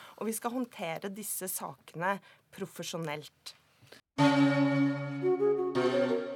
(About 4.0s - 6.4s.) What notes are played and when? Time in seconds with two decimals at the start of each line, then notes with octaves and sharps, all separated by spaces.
4.18 C#3 C#4
5.22 F#4
5.39 G#4
5.57 F#4
5.74 B2 F#4
5.92 C#5
6.09 A#4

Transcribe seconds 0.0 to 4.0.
og vi skal håndtere disse sakene profesjonelt.